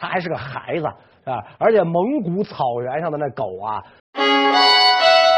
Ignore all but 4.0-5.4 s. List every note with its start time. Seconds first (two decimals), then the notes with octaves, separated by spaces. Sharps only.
4.15 C#4 G#4
4.52 F#5 B5
5.00 E5 F#5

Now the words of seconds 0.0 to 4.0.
他还是个孩子。啊！而且蒙古草原上的那狗啊，